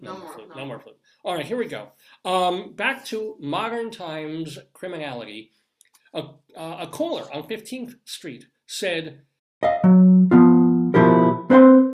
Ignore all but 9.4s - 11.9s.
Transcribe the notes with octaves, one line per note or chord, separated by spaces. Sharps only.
D#5 F5
F#3
F3 B3 F4
B2 F3 E4 G4 A#4
C4 B4 C5 F5 C6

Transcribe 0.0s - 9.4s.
No, No more flute. no. No more flute. All right, here we go. Um, back to modern times criminality. A, uh, a caller on 15th Street said